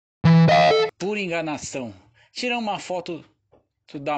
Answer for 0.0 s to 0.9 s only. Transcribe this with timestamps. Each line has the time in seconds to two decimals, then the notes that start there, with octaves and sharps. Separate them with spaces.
0.25 E3
0.49 D#5 F5
0.71 A4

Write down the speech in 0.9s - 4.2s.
pura enganação. Tiram uma foto da